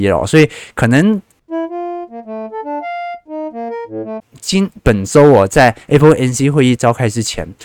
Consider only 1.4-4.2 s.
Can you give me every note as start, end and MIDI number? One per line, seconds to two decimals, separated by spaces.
1.51 1.64 64
1.69 2.03 65
2.10 2.20 58
2.25 2.46 57
2.51 2.61 69
2.64 2.79 62
2.82 3.14 77
3.28 3.47 63
3.52 3.68 58
3.70 3.84 70
3.87 4.02 45
4.03 4.17 57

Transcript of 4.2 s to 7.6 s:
今本周我在 FOMC 会议召开之前，